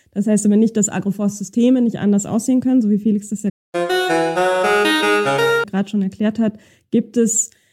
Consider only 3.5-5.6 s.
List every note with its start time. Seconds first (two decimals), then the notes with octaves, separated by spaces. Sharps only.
3.74 F3
3.89 F#4
4.09 E3
4.36 F#3
4.64 G#3
4.85 D#4
5.02 G#3
5.25 C#3
5.38 A#4